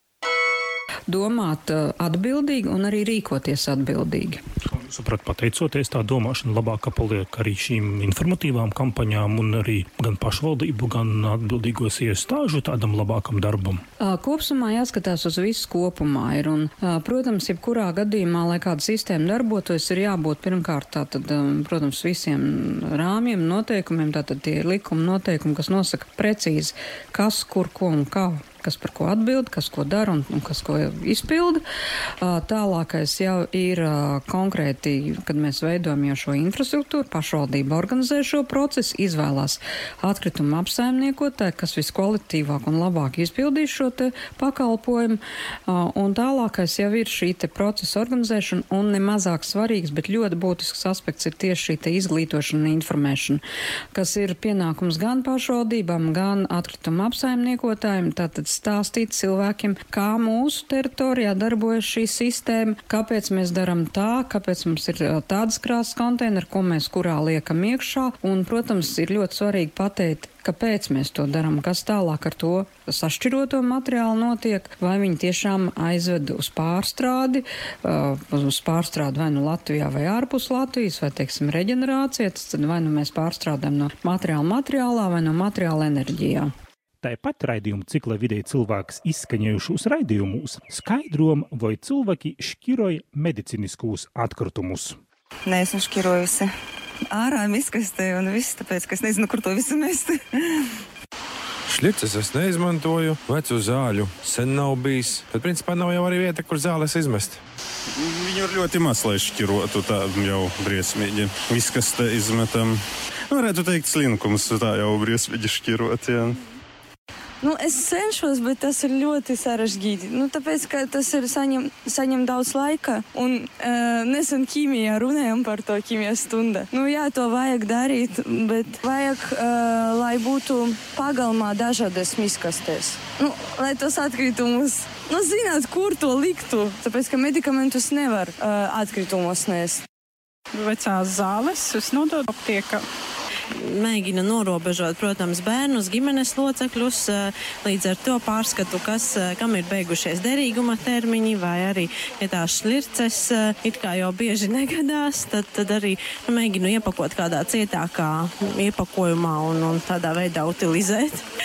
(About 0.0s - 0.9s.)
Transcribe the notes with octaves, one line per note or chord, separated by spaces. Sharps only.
B4 E5 C#6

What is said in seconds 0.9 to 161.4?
domāt uh, atbildīgi un arī rīkoties atbildīgi. Sapratu, pateicoties tā domāšana labāk paliek arī šīm informatīvām kampaņām un arī gan pašvaldību, gan atbildīgos iestāžu tādam labākam darbam. Uh, kopsumā jāskatās uz visu kopumā ir un, uh, protams, jebkurā gadījumā, lai kāda sistēma darbotos, ir jābūt pirmkārt tātad, protams, visiem rāmjiem, noteikumiem, tātad tie ir likuma noteikumi, kas nosaka precīzi, kas, kur, ko un kā kas par ko atbild, kas ko dara un, un kas ko izpilda. Tālākais jau ir konkrēti, kad mēs veidojam jau šo infrastruktūru, pašvaldība organizē šo procesu, izvēlās atkritumu apsaimniekotāju, kas viskvalitīvāk un labāk izpildīs šo pakalpojumu. Un tālākais jau ir šī procesa organizēšana un nemazāk svarīgs, bet ļoti būtisks aspekts ir tieši šī izglītošana un informēšana, kas ir pienākums gan pašvaldībām, gan atkritumu apsaimniekotājiem. Tātad stāstīt cilvēkiem, kā mūsu teritorijā darbojas šī sistēma, kāpēc mēs darām tā, kāpēc mums ir tādas krāsas konteineri, ko mēs kurā liekam iekšā. Un, protams, ir ļoti svarīgi pateikt, kāpēc mēs to darām, kas tālāk ar to sašķiroto materiālu notiek, vai viņi tiešām aizved uz pārstrādi, uz pārstrādi vai nu Latvijā vai ārpus Latvijas, vai, teiksim, reģenerācija, tad vai nu mēs pārstrādājam no materiāla materiālā vai no materiāla enerģijā. Tāpat raidījuma cikla vidēji cilvēks izskaņojušos raidījumus skaidrom, vai cilvēki šķiroja medicīniskos atkritumus. Nē, esmu šķirojusi ārā miskastē un viss, tāpēc, ka es nezinu, kur to visu mest. Šļicis es neizmantoju, vecu zāļu sen nav bijis. Bet, principā, nav jau arī vieta, kur zāles izmest. Viņu ir ļoti maz, lai šķirotu tā jau briesmīgi. Viss, kas te izmetam, varētu teikt, slinkums tā jau briesmīgi šķirot. Jā. Nu, es cenšos, bet tas ir ļoti sarežģīti. Nu, tāpēc, ka tas ir saņem, saņem daudz laika. Un uh, nesen ķīmijā runājām par to ķīmijas stundu. Nu, jā, to vajag darīt, bet vajag, uh, lai būtu pagalmā dažādas miskastes. Nu, lai tos atkritumus, nu, zināt, kur to liktu. Tāpēc, ka medikamentus nevar uh, atkritumos nest. Vecās zāles es nododu aptiekā mēģina norobežot, protams, bērnus, ģimenes locekļus. Eh, līdz ar to pārskatu, kas, eh, kam ir beigušies derīguma termiņi, vai arī, ja tās šlirces eh, it kā jau bieži negadās, tad, tad arī nu, mēģinu iepakot kādā cietākā iepakojumā un, un tādā veidā utilizēt.